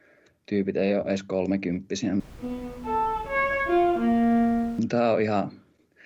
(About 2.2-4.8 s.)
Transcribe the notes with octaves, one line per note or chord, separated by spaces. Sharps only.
B3
A4
C#5
F4
A#3